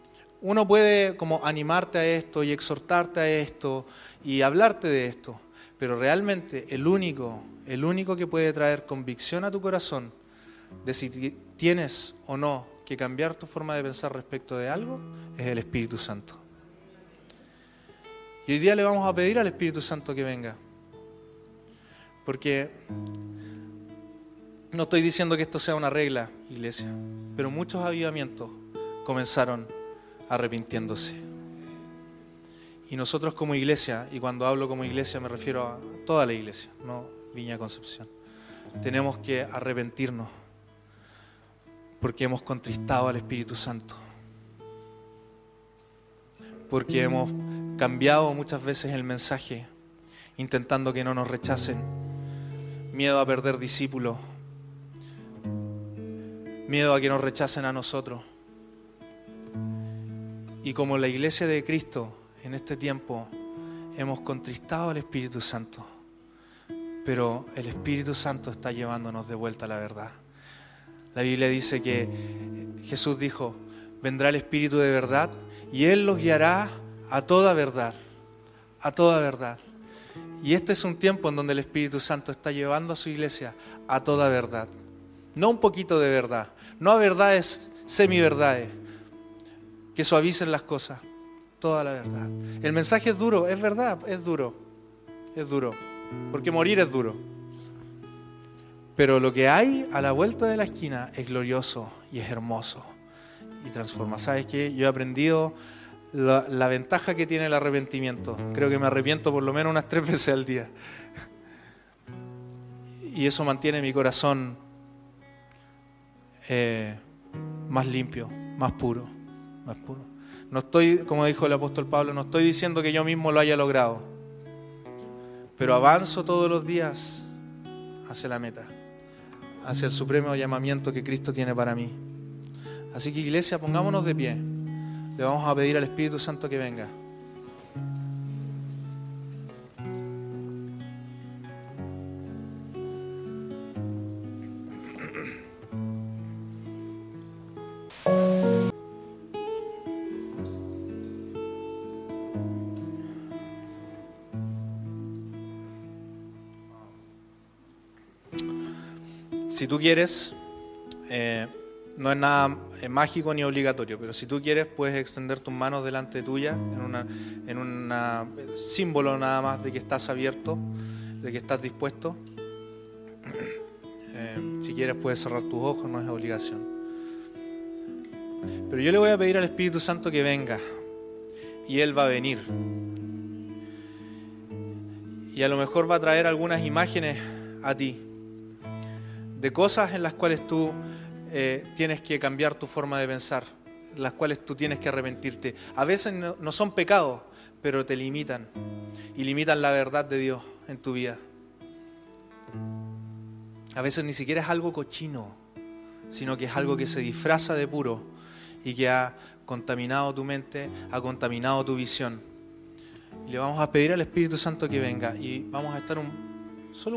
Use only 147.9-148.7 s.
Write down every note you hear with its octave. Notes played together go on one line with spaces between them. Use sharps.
F#3 C#5
A#2 A#4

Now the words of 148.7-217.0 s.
Tú quieres, eh, no es nada mágico ni obligatorio, pero si tú quieres puedes extender tus manos delante tuya en un símbolo nada más de que estás abierto, de que estás dispuesto. Eh, si quieres puedes cerrar tus ojos, no es obligación. Pero yo le voy a pedir al Espíritu Santo que venga y Él va a venir. Y a lo mejor va a traer algunas imágenes a ti de cosas en las cuales tú eh, tienes que cambiar tu forma de pensar, las cuales tú tienes que arrepentirte. A veces no, son pecados, pero te limitan y limitan la verdad de Dios en tu vida. A veces ni siquiera es algo cochino, sino que es algo que se disfraza de puro y que ha contaminado tu mente, ha contaminado tu visión. le vamos a pedir al Espíritu Santo que venga y vamos a estar un, solo